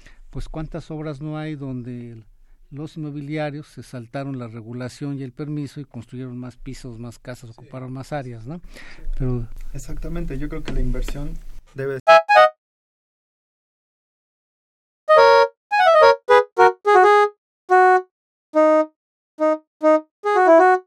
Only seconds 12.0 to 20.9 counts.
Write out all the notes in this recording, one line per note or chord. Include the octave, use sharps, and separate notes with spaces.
E5 G#5
G#5
D#5 F#5
D#5
A#4 C#5
G#5
F#5
E5
D#5
A#4 C#5
G#4 B4
F#4 A#4
G#4
F#4
G#4
F#4
D#4
D#4
D#4
G#4
F#4
E4
F#4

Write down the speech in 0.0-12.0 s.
pues cuántas obras no hay donde los inmobiliarios se saltaron la regulación y el permiso y construyeron más pisos, más casas, ocuparon más áreas, ¿no? Pero Exactamente, yo creo que la inversión debe